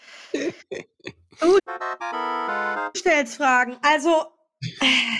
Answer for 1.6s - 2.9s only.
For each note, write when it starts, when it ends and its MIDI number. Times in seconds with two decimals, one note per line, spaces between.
1.67 1.76 65
1.67 1.76 66
1.67 1.76 69
1.67 1.76 72
1.81 1.93 66
1.81 1.93 72
1.81 1.93 75
1.81 1.93 76
1.81 1.93 81
1.81 1.93 88
2.01 2.11 65
2.01 2.11 80
2.01 2.11 82
2.01 2.11 86
2.13 2.47 59
2.13 2.47 64
2.13 2.47 69
2.13 2.47 70
2.13 2.47 83
2.48 2.75 56
2.48 2.75 65
2.48 2.75 69
2.48 2.75 71
2.48 2.75 77
2.48 2.75 78
2.76 2.87 63
2.76 2.87 68
2.76 2.87 72
2.76 2.87 77